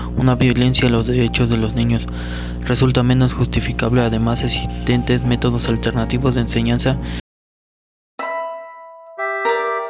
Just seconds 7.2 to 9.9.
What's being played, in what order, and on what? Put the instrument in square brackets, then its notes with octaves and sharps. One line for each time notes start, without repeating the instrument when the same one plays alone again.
[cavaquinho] E5 B5
[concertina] G4 E5
[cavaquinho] A#4 D5